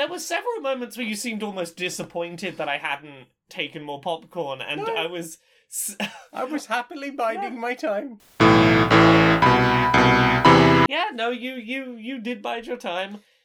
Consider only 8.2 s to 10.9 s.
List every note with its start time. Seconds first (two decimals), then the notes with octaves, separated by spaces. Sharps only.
8.40 B1 A2 E3
8.91 A1 A2 E3
9.42 C2 B2 B5
9.94 C2 B2
10.45 E2 C3 E3 B5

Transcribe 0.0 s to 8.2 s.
There were several moments where you seemed almost disappointed that I hadn't taken more popcorn, and No. I was. s- I was happily biding my time.